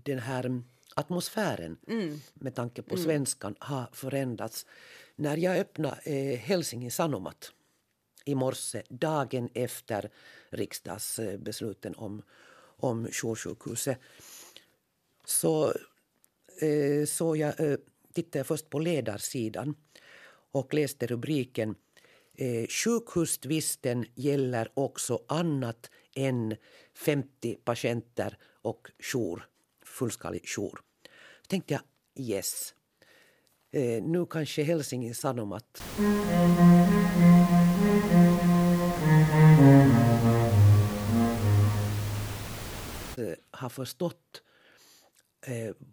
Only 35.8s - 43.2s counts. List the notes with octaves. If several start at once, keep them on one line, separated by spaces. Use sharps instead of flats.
G#3
F3
F3
G#3
F3
F3
G#3
F3
F3
D#3
D#3
C#3
A#2
A#2
G#2
A#2
G#2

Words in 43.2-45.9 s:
eh, har förstått eh,